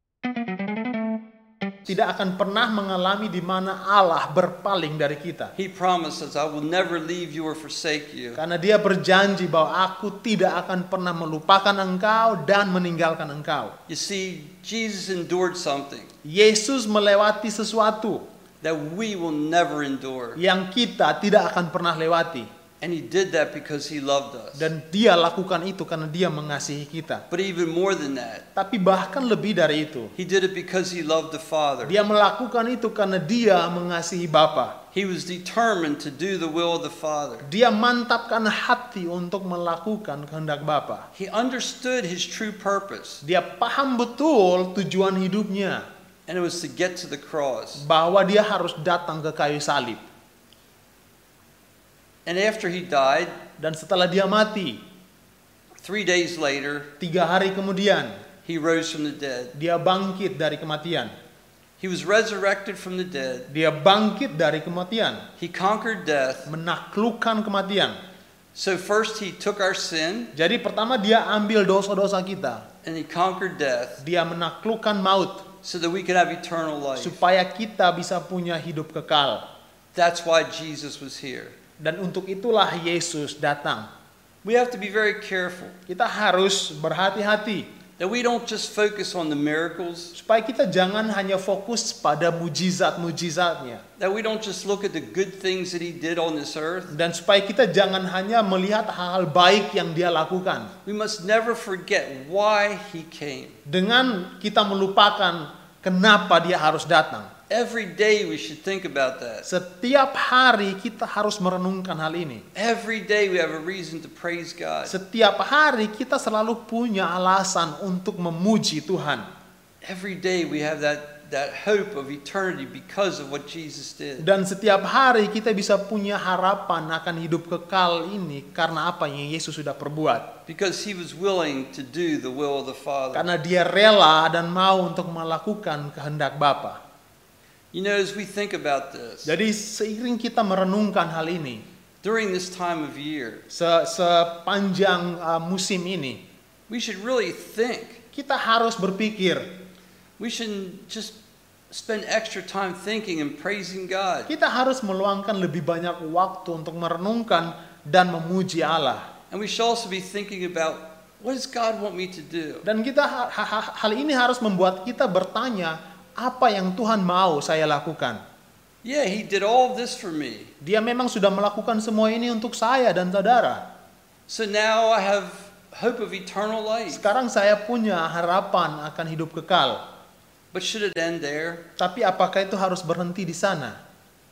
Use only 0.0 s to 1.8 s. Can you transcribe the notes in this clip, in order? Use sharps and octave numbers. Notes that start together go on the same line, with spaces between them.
B3
A#3
F#3
G3
G#3
A3
B3
A3
G3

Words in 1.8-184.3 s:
tidak akan pernah mengalami di mana Allah berpaling dari kita. He promises, I will never leave you or forsake you. Karena dia berjanji bahwa aku tidak akan pernah melupakan engkau dan meninggalkan engkau. You see, Jesus endured something Yesus melewati sesuatu that we will never endure. yang kita tidak akan pernah lewati. And he did that because he loved us. Dan dia lakukan itu karena dia mengasihi kita. But even more than that, Tapi bahkan lebih dari itu, he did it because he loved the Father. dia melakukan itu karena dia mengasihi Bapa. He was determined to do the will of the Father. Dia mantapkan hati untuk melakukan kehendak Bapa. He understood his true purpose, Dia paham betul tujuan hidupnya and it was to get to the cross. bahwa dia harus datang ke kayu salib. And after he died, Dan setelah dia mati, three days later, tiga hari kemudian he rose from the dead. dia bangkit dari kematian. He was resurrected from the dead. Dia bangkit dari kematian, He conquered death. menaklukkan kematian. So first he took our sin Jadi pertama dia ambil dosa-dosa kita, and he conquered death dia menaklukkan maut so that we could have eternal life. supaya kita bisa punya hidup kekal. That's why Jesus was here. Dan untuk itulah Yesus datang. We have to be very careful Kita harus berhati-hati that we don't just focus on the miracles, supaya kita jangan hanya fokus pada mujizat-mujizatnya that we don't just look at the good things that he did on this earth. dan supaya kita jangan hanya melihat hal-hal baik yang dia lakukan We must never forget why he came. dengan kita melupakan kenapa dia harus datang. Every day we should think about that. Setiap hari kita harus merenungkan hal ini. Every day we have a reason to praise God. Setiap hari kita selalu punya alasan untuk memuji Tuhan. Every day we have that, that hope of eternity because of what Jesus did. Dan setiap hari kita bisa punya harapan akan hidup kekal ini karena apa yang Yesus sudah perbuat. Because he was willing to do the will of the Father. Karena dia rela dan mau untuk melakukan kehendak Bapa. You know, as we think about this, Jadi seiring kita merenungkan hal ini, during this time of year, se- sepanjang uh, musim ini, we should really think. kita harus berpikir, We shouldn't just spend extra time thinking and praising God. kita harus meluangkan lebih banyak waktu untuk merenungkan dan memuji Allah. And we should also be thinking about what does God want me to do? Dan kita ha- ha- hal ini harus membuat kita bertanya, apa yang Tuhan mau saya lakukan? Yeah, he did all this for me. Dia memang sudah melakukan semua ini untuk saya dan saudara. So now I have hope of eternal life. Sekarang saya punya harapan akan hidup kekal. But should it end there? Tapi apakah itu harus berhenti di sana?